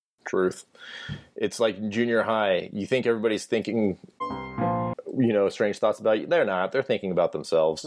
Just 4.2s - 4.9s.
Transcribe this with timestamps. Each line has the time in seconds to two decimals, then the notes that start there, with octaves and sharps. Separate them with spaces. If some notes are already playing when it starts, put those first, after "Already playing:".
Already playing: C6
4.30 C2
4.58 A#2 F3